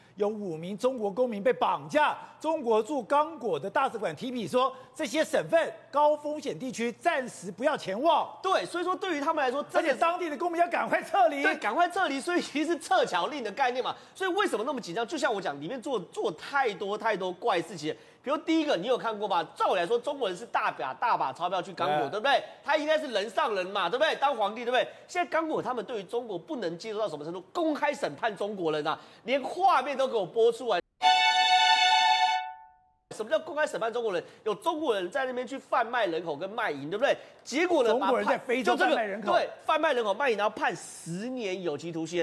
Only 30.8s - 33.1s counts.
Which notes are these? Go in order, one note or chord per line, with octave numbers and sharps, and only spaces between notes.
F#5 A5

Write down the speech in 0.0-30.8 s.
有五名中国公民被绑架，中国驻刚果的大使馆提笔说，这些省份高风险地区暂时不要前往。对，所以说对于他们来说，而且当地的公民要赶快撤离。对，赶快撤离，所以其实是撤侨令的概念嘛。所以为什么那么紧张？就像我讲，里面做做太多太多怪事情。比如第一个，你有看过吧？照理来说，中国人是大把大把钞票去刚果，对不对？他应该是人上人嘛，对不对？当皇帝，对不对？现在刚果他们对于中国不能接受到什么程度？公开审判中国人啊，连画面都给我播出来。